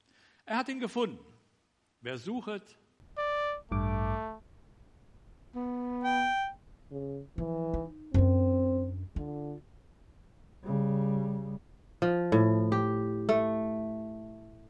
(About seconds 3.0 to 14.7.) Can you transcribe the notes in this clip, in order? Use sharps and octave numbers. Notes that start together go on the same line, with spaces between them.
D5
A1 G2 A3 D6
B3
G5
C#3
E3 F3
D#4
F#2 C4 D4
D3 F4
C#3 G3
F3
A2
G4
A3